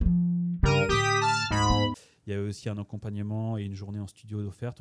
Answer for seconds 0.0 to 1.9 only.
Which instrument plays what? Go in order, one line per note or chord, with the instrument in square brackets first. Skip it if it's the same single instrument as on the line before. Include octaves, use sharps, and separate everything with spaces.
[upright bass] F3 F#3
[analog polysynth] G2 A#4 D#7 [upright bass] C#3
[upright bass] A2 D3 [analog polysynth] G4 D#6 B6
[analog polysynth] A5 F6
[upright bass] D2 [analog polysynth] G#2 B5
[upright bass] D#2 B3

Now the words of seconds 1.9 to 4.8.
Il y a aussi un accompagnement et une journée en studio offerte.